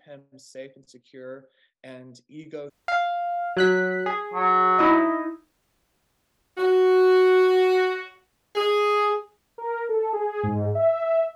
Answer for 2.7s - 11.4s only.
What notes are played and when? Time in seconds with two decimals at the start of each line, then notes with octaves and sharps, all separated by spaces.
2.88 F5
3.57 F#3 F#6 B6
4.06 G#4
4.34 F#3
4.79 D#4 E4 D#5
6.57 F#4
8.56 G#4
9.58 A#4
9.89 A4
10.13 G#4
10.43 G#2
10.75 E5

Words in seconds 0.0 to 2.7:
him safe and secure and ego